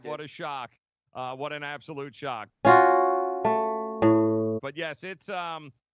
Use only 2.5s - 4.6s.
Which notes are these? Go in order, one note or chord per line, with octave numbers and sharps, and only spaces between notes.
C#4 F4 F#4
A3
A2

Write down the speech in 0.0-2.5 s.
What a shock. Uh, what an absolute shock.